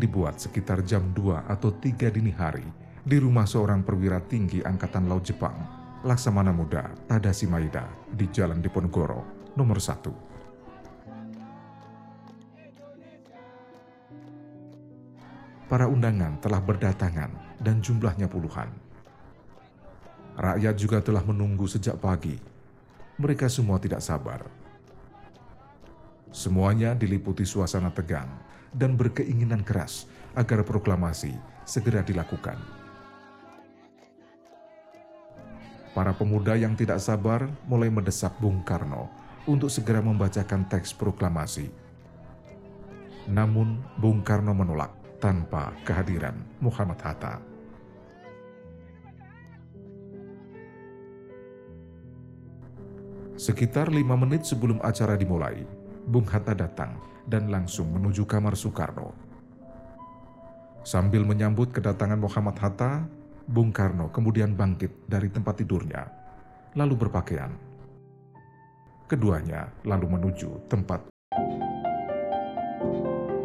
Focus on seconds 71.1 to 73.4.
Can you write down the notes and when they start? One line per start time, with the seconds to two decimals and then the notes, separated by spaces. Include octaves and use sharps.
71.32 G5
71.36 D2 C3 F3 F5
71.61 G5
71.85 F5
72.08 D5
72.32 G5
72.57 F5
72.80 D2 C3 F3 D5
73.05 C5
73.29 G4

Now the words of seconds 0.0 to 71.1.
dibuat sekitar jam 2 atau 3 dini hari di rumah seorang perwira tinggi Angkatan Laut Jepang, Laksamana Muda Tadashi Maeda di Jalan Diponegoro, nomor 1. Para undangan telah berdatangan dan jumlahnya puluhan. Rakyat juga telah menunggu sejak pagi. Mereka semua tidak sabar. Semuanya diliputi suasana tegang dan berkeinginan keras agar proklamasi segera dilakukan. Para pemuda yang tidak sabar mulai mendesak Bung Karno untuk segera membacakan teks proklamasi. Namun Bung Karno menolak tanpa kehadiran Muhammad Hatta. Sekitar lima menit sebelum acara dimulai, Bung Hatta datang dan langsung menuju kamar Soekarno. Sambil menyambut kedatangan Muhammad Hatta, Bung Karno kemudian bangkit dari tempat tidurnya, lalu berpakaian. Keduanya lalu menuju tempat